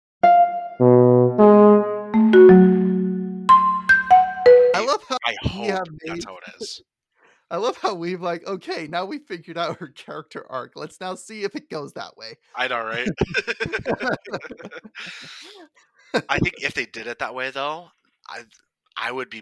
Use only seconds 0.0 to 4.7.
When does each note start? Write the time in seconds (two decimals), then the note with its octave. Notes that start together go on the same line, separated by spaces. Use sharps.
0.23 F5
0.81 B2
1.39 G#3
2.14 A3
2.33 F#4
2.49 F#3
3.49 C6
3.89 G6
4.11 F#5
4.46 B4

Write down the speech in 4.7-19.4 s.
I- love how I hope have that's how it is. I love how we've like okay now we figured out her character arc. Let's now see if it goes that way. I know, right? I think if they did it that way, though, I I would be